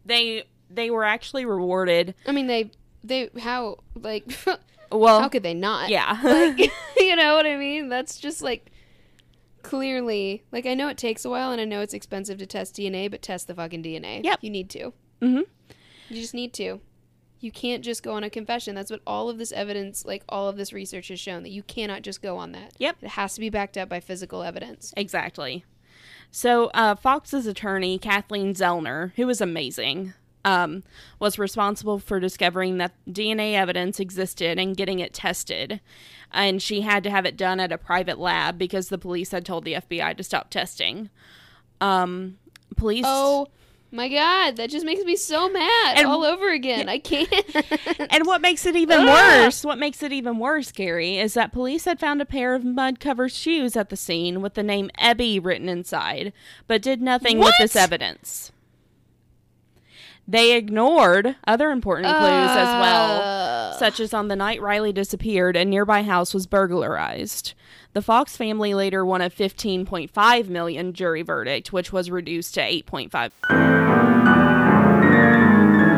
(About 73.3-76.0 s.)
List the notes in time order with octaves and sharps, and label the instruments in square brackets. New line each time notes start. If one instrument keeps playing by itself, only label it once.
[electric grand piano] F#6
G2 E3 A3 C4 G6
A#2 G3 B3
E2 B2 G3 F#6
F#2 D3 F3 G#3
G2 D3 F3 A#3 A#6
A6
G#6
A6
G2 D#3 G#3
A6
E3 A3 C#4 G#6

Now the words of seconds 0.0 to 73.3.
They they were actually rewarded. I mean, they they how like Well, how could they not? yeah. like, you know what I mean? That's just like clearly like I know it takes a while and I know it's expensive to test DNA, but test the fucking DNA. Yep. you need to. Mm hmm. You just need to. You can't just go on a confession. That's what all of this evidence, like all of this research has shown that you cannot just go on that. Yep. It has to be backed up by physical evidence. Exactly. So, uh, Fox's attorney, Kathleen Zellner, who was amazing, um, was responsible for discovering that DNA evidence existed and getting it tested. And she had to have it done at a private lab because the police had told the FBI to stop testing. Um, police. Oh my god, that just makes me so mad And- all over again. I can't. And what makes it even worse, what makes it even worse, Gary, is that police had found a pair of mud covered shoes at the scene with the name Eby written inside, but did nothing with this evidence. They ignored other important clues as well, Uh, such as on the night Riley disappeared, a nearby house was burglarized. The Fox family later won a 15.5 million jury verdict, which was reduced to 8.5